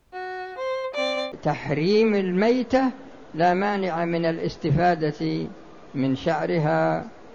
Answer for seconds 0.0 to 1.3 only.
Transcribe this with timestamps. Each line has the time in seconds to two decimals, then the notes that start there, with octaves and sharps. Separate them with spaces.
0.13 F#4
0.58 C5
0.94 C4 D5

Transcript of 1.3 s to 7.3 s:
تحريم الميتة لا مانع من الاستفادة من شعرها